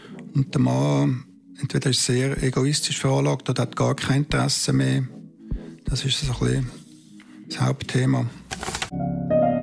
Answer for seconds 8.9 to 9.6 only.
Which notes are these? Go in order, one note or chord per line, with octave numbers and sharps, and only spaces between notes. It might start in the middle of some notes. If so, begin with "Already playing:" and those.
Already playing: C#2 C#3 F3 F#5
F5
D#5
F5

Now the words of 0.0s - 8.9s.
Und der Mann entweder ist sehr egoistisch veranlagt oder hat gar kein Interesse mehr. Das ist so ein bisschen das Hauptthema.